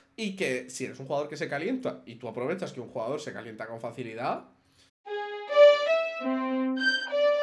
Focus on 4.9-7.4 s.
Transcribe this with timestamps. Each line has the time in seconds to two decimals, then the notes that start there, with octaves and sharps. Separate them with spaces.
5.07 G#4
5.50 D5
5.89 E5
6.23 C4
6.77 G6
7.10 D5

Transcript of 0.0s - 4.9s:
y que si eres un jugador que se calienta y tú aprovechas que un jugador se calienta con facilidad,